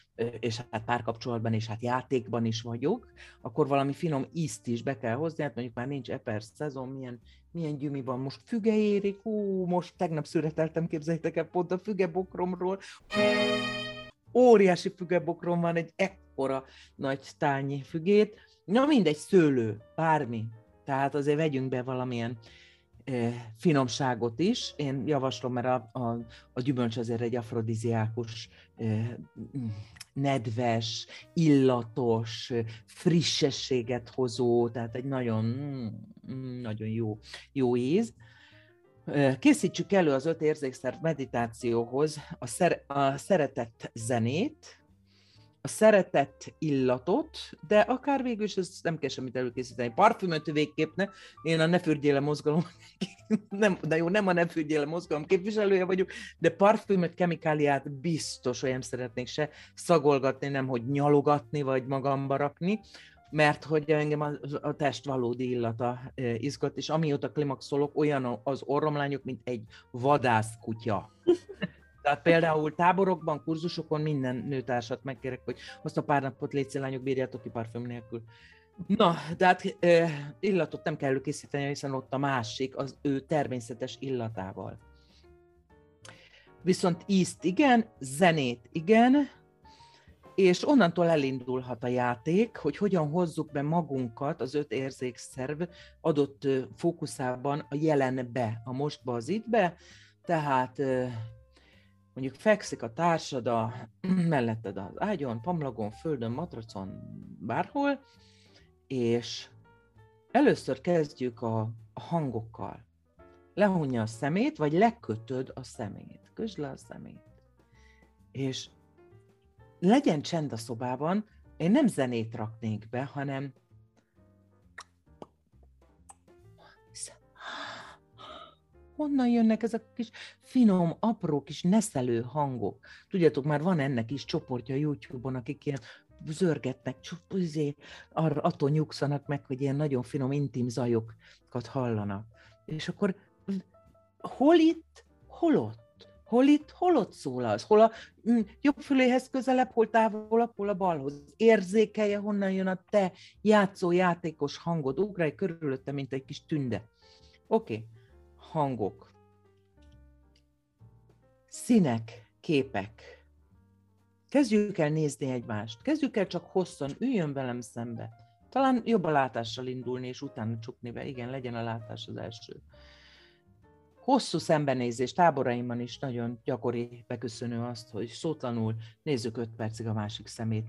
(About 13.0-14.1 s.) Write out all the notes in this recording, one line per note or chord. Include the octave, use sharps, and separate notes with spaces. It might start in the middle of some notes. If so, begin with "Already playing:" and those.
B2 G#3 D#5